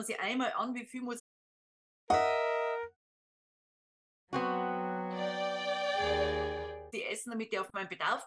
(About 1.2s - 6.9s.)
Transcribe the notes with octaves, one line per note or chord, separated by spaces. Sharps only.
A#4 D#5 E5 F#5
F#3 B3 C4 F#4
D5 G5
D#2 G#4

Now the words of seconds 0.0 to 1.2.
man sich einmal an, wie viel muss